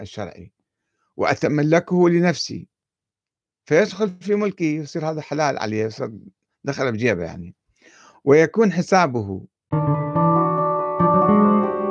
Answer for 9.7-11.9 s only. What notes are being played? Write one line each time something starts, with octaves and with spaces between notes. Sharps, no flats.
D#3 D4
D3
B4
E3 D4
F#4
D4
B4
F3 D4
F#3
F#4
G#3
C5
G4